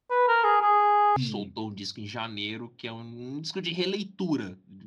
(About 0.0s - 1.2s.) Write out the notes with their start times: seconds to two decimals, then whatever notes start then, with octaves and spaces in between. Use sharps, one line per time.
0.10 B4
0.28 A#4
0.44 G#4
0.61 G#4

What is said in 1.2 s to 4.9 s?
soltou um disco em janeiro, que é um, um disco de releitura.